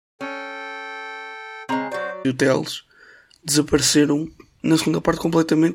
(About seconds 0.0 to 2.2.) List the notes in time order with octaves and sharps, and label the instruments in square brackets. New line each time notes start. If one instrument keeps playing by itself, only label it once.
[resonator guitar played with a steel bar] C#4 [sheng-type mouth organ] A4 G5
[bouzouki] C#3 G#3 [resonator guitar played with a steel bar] C4 A#5
[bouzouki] F#3 D5 [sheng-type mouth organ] F#4 C5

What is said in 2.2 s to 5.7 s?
e o Teles, desapareceram na segunda parte completamente